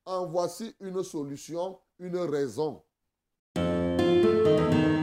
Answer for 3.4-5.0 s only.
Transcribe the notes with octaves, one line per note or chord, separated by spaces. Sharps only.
F2
F4
A3
D#3
E2
D#3